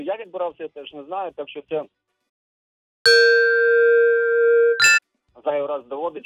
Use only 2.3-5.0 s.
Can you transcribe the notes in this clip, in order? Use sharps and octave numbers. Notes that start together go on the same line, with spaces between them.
A#4 G6
F6 A6 E7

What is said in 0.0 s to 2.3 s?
я відбирався, я теж не знаю, так що це